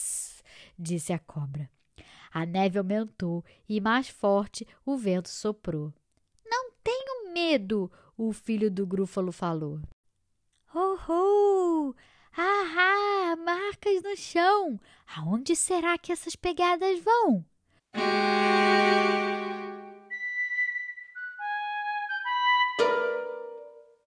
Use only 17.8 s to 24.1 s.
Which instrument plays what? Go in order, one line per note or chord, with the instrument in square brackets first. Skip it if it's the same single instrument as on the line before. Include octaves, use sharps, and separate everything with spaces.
[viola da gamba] G#3 F#4 G4
[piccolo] B6
F#6
G#5
G6
B5
[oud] A#4 B4 D5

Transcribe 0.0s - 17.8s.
disse a cobra. A neve aumentou e mais forte o vento soprou. Não tenho medo, o filho do grúfalo falou. Oh, oh! Ah, marcas no chão! Aonde será que essas pegadas vão?